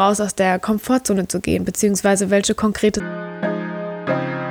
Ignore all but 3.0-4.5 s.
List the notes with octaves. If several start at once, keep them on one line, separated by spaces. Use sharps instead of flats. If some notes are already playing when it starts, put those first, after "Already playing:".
Already playing: F3 G#3 D#4 F#6
F3 G#3 D#4 G#6
C#3 F3 C4 D#4 G#6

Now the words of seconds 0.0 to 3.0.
raus aus der Komfortzone zu gehen, beziehungsweise welche konkrete